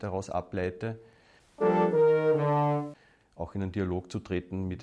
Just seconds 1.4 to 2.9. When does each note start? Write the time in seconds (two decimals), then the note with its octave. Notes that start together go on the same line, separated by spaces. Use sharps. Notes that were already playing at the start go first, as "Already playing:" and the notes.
1.59 F3 G3 A#3 D4 A4
1.92 D#3 A#4
2.34 D3